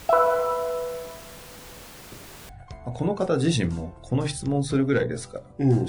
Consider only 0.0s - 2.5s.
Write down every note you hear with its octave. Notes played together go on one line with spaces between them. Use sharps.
B4 E5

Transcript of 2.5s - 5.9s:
うこの方自身もこの質問するぐらいですから、うん。